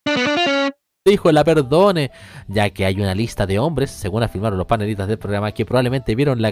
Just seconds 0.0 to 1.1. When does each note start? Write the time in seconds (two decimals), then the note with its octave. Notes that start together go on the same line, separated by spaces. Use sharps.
0.07 D4
0.17 B3
0.27 D4
0.37 F4
0.46 C#4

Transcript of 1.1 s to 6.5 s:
hijos la perdone, ya que hay una lista de hombres, según afirmaron los panelistas del programa, que probablemente vieron la